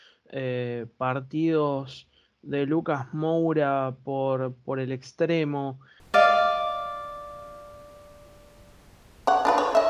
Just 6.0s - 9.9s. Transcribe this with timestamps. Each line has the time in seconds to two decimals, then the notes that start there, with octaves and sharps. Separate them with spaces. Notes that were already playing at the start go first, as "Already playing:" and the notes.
6.14 D5 D#5 F5
9.27 C#5 F#5
9.45 D4 F4 B4
9.58 C#5
9.75 D#5 E5